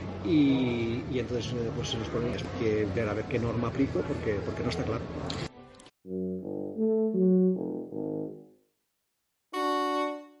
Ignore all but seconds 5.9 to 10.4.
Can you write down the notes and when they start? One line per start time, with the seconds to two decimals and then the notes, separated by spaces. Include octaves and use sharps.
6.06 F#2
6.41 G1
6.76 A3
7.14 F#3
7.54 F1
7.91 G#1
9.54 D4 F#4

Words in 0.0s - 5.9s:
y, entonces eh, pues nos ponemos que ver a ver qué norma aplico porque, porque no está claro.